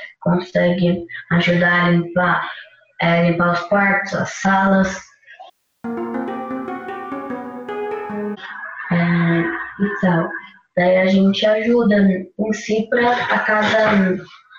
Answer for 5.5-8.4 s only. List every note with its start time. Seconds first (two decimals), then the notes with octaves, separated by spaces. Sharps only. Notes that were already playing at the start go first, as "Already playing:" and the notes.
5.84 A#3
5.97 F4
6.14 C4
6.28 G4
6.50 C4
6.68 F#4
6.88 G4
7.12 C#4
7.30 B3
7.69 G#4
7.91 A4
8.10 G#3